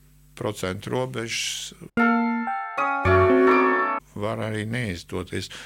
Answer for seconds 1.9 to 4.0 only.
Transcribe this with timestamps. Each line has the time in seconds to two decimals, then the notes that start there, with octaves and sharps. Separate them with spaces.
1.97 A#3 A4 F5
2.47 G5
2.77 C#4 D#6
3.05 F#2 A3 C#4 F#4 D5 C#6
3.30 C4
3.47 B3 C#4 D#4 A4 D6